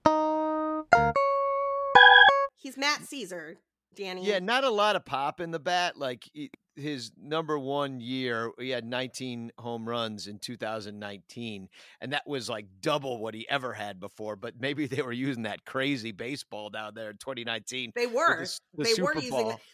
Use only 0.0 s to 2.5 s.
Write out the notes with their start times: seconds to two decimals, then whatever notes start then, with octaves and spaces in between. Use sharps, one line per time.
0.06 D#4
0.93 D2 A#4 F5
1.16 C#5
1.95 B4 G5 G#5 G#6
2.29 C#5